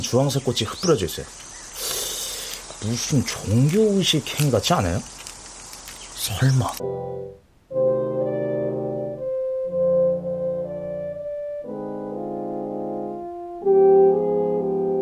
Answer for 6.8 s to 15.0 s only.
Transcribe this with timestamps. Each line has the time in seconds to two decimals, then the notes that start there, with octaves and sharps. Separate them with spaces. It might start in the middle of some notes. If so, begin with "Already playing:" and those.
Already playing: F2 C3 G3 B4
7.70 D2 C3 D#3 C5
8.19 D5
8.69 D5
9.18 C5
9.66 F2 D3 F3 C5
10.17 C5
10.65 D5
11.14 D5
11.63 D3 G#3 C4 D#4 B4
12.13 F4
12.62 F4
13.60 G#2 F3 B3 G4
14.09 G#4
14.59 G4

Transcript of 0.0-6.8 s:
주황색 꽃이 흩뿌려져 있어요. 무슨 종교의식 행위 같지 않아요? 설마